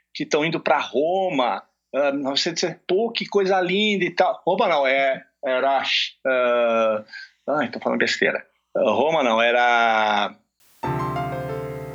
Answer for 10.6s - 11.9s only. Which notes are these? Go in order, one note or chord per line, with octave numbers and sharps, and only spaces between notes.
D2 C3 F3 A5
C6
F5
C5
A4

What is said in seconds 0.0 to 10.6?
que estão indo para Roma. ah, você disse, pô, que coisa linda e tal. Roma não, é, era. ah, ai, tô falando besteira. Ah, Roma não, era